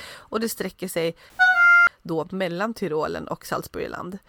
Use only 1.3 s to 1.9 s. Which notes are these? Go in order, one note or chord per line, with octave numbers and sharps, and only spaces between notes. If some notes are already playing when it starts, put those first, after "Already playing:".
F#5
F5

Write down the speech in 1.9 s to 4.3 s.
då mellan Tyrolen och Salzburgerland.